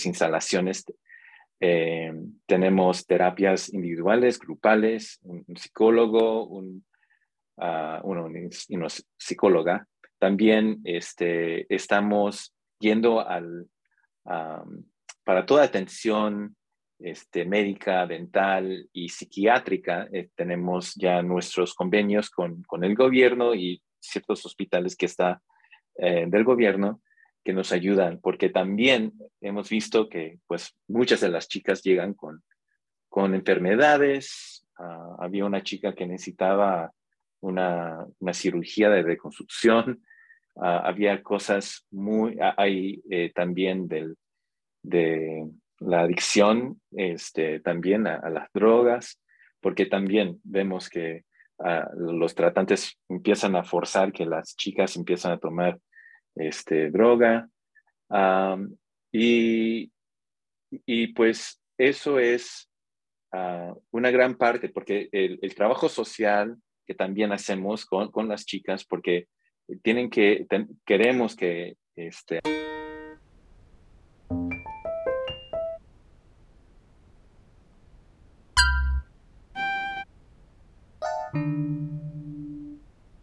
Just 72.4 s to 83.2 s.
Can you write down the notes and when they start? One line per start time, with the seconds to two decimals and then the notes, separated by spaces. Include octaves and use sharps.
72.45 D#4 A#4
74.30 F2
74.51 D7
74.66 A5
74.85 E5
75.06 C5
75.28 F7
75.53 E5
78.57 C2 B5 F6 G6
79.57 G5
81.02 D#5 F5 F#5 A5
81.33 D3 D#3 D4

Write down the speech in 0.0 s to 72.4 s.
instalaciones. Eh, tenemos terapias individuales, grupales, un psicólogo, un una, una psicóloga, también este, estamos yendo al, para toda atención este, médica, dental y psiquiátrica. Eh, tenemos ya nuestros convenios con, con, el gobierno y ciertos hospitales que está eh, del gobierno que nos ayudan, porque también hemos visto que pues muchas de las chicas llegan con, con enfermedades. Ah, había una chica que necesitaba una, cirugía de reconstrucción. Ah, había cosas muy, ah, hay eh, también del, de la adicción, este, también a, las drogas, porque también vemos que ah, los tratantes empiezan a forzar que las chicas empiezan a tomar este, droga. y, y pues eso es una gran parte, porque el trabajo social que también hacemos con, con las chicas porque tienen que, queremos que este,